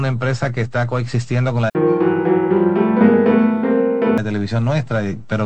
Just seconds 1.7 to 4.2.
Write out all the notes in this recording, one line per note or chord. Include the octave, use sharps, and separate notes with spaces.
D#3 F3
E3 F#3
E3 F#3
F3 G3
G3 A3
B3
G#3 A#3
A3 B3
A#3 C4
A3 B3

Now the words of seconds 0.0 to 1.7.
una empresa que está coexistiendo con la